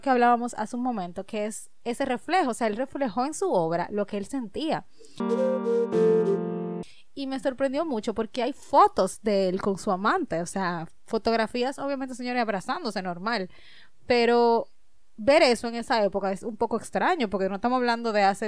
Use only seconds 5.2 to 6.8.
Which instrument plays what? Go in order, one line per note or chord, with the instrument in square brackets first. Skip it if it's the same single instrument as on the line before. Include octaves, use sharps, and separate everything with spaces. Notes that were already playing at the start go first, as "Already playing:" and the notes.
Already playing: [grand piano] G3 A#3
[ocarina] A#4
C5
A#4
[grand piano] F3 A3 [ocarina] A4
[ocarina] G4